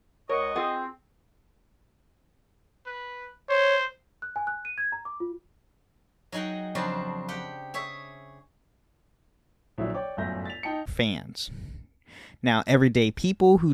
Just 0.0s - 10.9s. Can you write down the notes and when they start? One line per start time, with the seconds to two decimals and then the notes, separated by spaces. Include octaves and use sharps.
0.29 C#2 A#4 C#5 D#5 F#5 C#6
0.55 C4 F4 G#4 F#5
2.86 B4
3.49 C5 C#5
4.22 F#6
4.36 G#5
4.47 F#6
4.65 D#7
4.78 G#6
4.92 A#5
5.05 D6
5.20 F4
6.32 F#3 D#4 G#4 F#5 G5
6.75 F2 C#3 F#3 D4 C5 A5
7.28 G4 F#5 G5
7.74 G#4 C#5 E5
9.78 A#1 D3 F#3 E4 E5
9.94 C#5 D5 G5 D6
10.17 G1 F#2 A2 E5 G6 A#6
10.46 A6 B6 F7
10.63 D#4 G5 A5 C#7